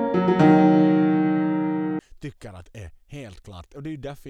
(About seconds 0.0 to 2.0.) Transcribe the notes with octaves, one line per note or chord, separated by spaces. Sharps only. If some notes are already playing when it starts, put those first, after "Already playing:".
Already playing: A#3 C#4
F#3
F#3
D#3